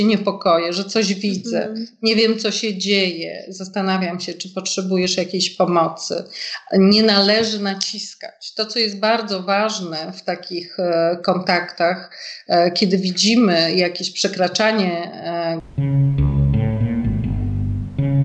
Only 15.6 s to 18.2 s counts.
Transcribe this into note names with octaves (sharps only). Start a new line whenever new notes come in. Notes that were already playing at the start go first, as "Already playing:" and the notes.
C#3
C#2
A2
A#2
G#1
G1
C#3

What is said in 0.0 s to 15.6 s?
niepokoję, że coś widzę, mm. nie wiem, co się dzieje, zastanawiam się, czy potrzebujesz jakiejś pomocy. Nie należy naciskać. To, co jest bardzo ważne w takich e, kontaktach, e, kiedy widzimy jakieś przekraczanie e,